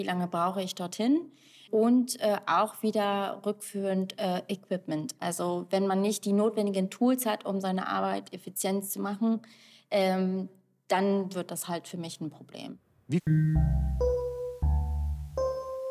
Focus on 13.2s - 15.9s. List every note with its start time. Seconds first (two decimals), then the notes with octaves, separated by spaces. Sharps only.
13.27 D#3
13.55 C2
14.01 B4
14.62 D2
15.37 C5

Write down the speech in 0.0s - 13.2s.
wie lange brauche ich dorthin? Und äh, auch wieder rückführend äh, Equipment. Also wenn man nicht die notwendigen Tools hat, um seine Arbeit effizient zu machen, ähm, dann wird das halt für mich ein Problem. Wie